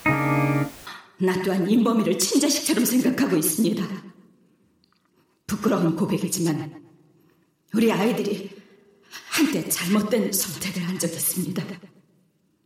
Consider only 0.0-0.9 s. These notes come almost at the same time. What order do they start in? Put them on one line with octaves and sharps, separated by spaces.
D#4 C#3 A#3 D4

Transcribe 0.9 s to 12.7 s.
나 또한 인범이를 친자식처럼 생각하고 있습니다. 부끄러운 고백이지만 우리 아이들이 한때 잘못된 선택을 한 적이 있습니다.